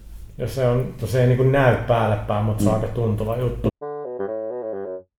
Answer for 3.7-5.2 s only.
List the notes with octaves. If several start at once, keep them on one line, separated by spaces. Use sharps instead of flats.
D3
B2
G2
A2
B2
A2
G2
F#2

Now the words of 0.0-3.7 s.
Ja se, on, se ei niin näy päälle päin, mutta se on aika tuntuva juttu.